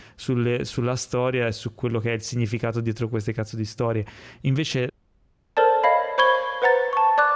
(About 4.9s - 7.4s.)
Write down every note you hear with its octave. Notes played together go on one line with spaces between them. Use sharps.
A4 A#4 C5 D5 A5
C#5 D#5 F5 B5
C5 B5 C#6 G#6 G7
B4 C5 F#5 A#5 A6
A5 C#6
D5 D6 F#6